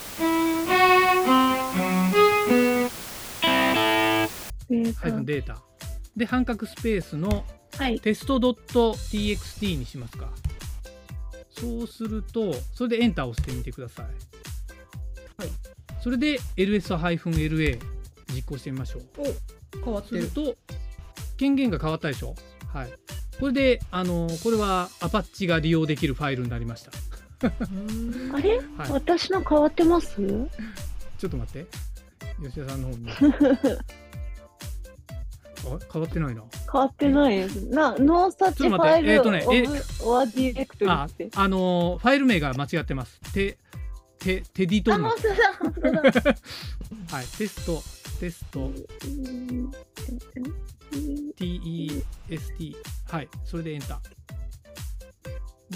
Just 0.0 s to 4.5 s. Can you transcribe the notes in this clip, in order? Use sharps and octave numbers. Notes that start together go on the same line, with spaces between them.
E4
F#4
C4
F#3
G#4
B3
C4 E4
E4 A4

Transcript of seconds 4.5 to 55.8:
デーハイフンデータ。で、半角スペースのタ。はい。テスト .txt にしますか。そうすると、それでエンターを押してみてください。はい。それで ls-la 実行してみましょう。変わってるすると、権限が変わったでしょ。はい。これで、あの、これはアパッチが利用できるファイルになりました。あれ、はい私の変わってます？ちょっと待って。吉田さんの方に。あ変わってないな。変わってないです。な、ノーサッチちょっと待ってファイルえーとねえオアディレクトリあって？、あのーファイル名が間違ってます。て、手手ディトあ、ン。はいテストテスト TEST はいそれでエンター。